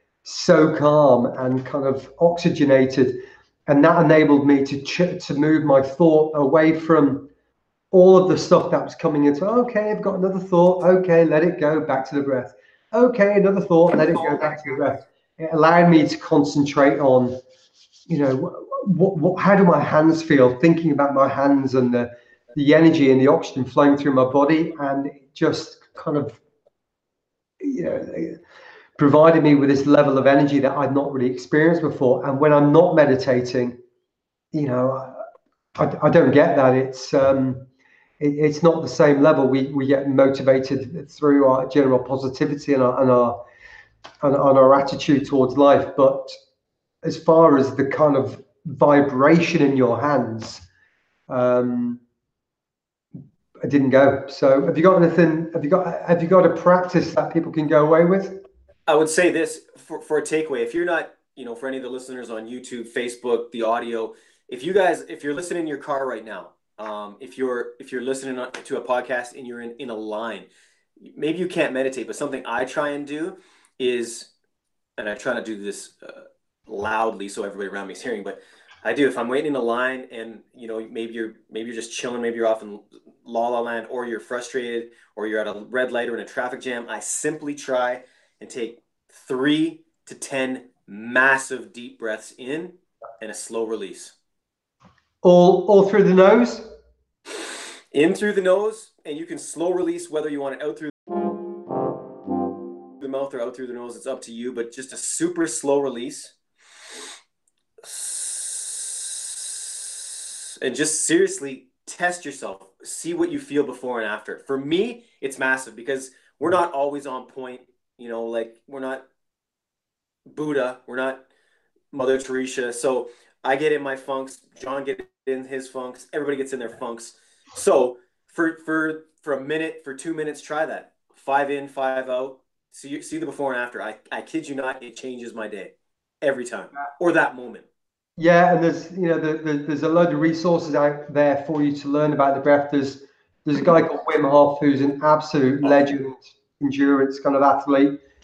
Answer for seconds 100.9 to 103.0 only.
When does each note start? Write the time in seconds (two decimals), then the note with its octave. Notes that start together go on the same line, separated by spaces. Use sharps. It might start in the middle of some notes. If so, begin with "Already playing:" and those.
101.09 G2 F3 G#3
101.68 G1 F2 C3
102.26 G2 F3 C4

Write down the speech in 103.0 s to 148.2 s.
the mouth or out through the nose. It's up to you, but just a super slow release. And just seriously test yourself. See what you feel before and after. For me, it's massive because we're not always on point. You know, like we're not Buddha, we're not Mother Teresa. So I get in my funks. John get in his funks. Everybody gets in their funks. So for for for a minute, for two minutes, try that. Five in, five out. See see the before and after. I I kid you not, it changes my day every time or that moment. Yeah, and there's you know the, the, there's a load of resources out there for you to learn about the breath. There's there's a guy called Wim Hof who's an absolute legend endurance kind of athlete,